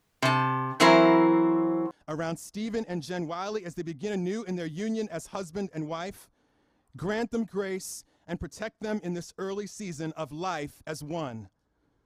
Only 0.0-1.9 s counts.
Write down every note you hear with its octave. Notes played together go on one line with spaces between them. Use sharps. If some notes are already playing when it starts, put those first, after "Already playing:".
C3 A5
E3 F#3 C4 E4 A#4 C5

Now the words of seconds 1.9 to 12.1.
around Stephen and Jen Wiley as they begin anew in their union as husband and wife. Grant them grace and protect them in this early season of life as one.